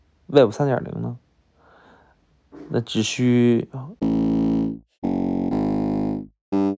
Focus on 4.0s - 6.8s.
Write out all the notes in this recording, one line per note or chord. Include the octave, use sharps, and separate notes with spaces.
A1
F#1
G#1
G2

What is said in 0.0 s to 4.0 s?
Web 三点零呢？那只需